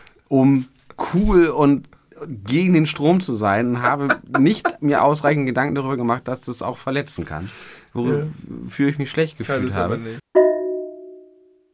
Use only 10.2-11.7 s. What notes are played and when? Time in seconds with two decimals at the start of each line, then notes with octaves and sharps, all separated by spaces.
10.35 D#4 F4 F#4 C5 D#5 E5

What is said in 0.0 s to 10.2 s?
um cool und gegen den Strom zu sein und habe nicht mir ausreichend Gedanken darüber gemacht, dass das auch verletzen kann. Wofür ich mich schlecht gefühlt habe.